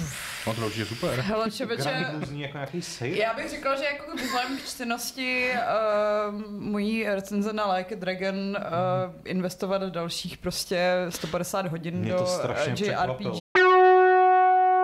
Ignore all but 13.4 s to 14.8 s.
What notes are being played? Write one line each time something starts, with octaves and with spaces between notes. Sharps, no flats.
F#4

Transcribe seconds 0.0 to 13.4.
No to určitě super. Hele, čověče, Grand Blue zní jako nějaký sejr. já bych řekla, že jako vzhledem k čtenosti uh, mojí recenze na Like a Dragon uh, investovat do dalších prostě 150 hodin Mě to do eh, JRPG ale-